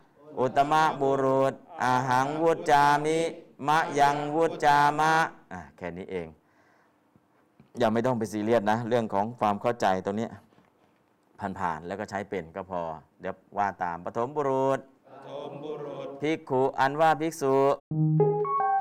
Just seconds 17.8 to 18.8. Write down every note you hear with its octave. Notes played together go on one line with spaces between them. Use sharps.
D#3
G#4
C#6
G5